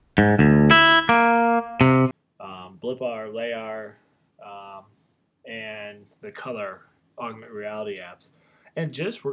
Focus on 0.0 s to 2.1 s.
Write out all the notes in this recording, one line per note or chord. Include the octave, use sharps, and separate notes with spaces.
G#2
D2
E4
A#3
C3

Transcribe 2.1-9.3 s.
um, Blippar, Layar, um, and the Color augmented reality apps and just we're